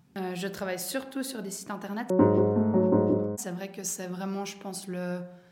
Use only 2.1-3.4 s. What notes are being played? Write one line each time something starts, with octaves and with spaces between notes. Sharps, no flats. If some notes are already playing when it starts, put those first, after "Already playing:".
Already playing: F#3
G#2
G#2
A3
F#3
G#2
G#2